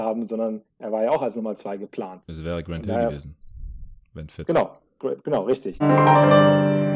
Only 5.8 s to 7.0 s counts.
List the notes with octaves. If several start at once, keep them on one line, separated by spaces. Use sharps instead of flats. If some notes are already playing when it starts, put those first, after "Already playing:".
Already playing: D3 G3 D#4
C4
C6
D3 G5 A#5
D5
G2 C5
D5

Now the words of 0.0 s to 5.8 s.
haben, sondern er war ja auch als Nummer zwei geplant. Es wäre Grant Hill gewesen, wenn fit. Genau, Genau, richtig.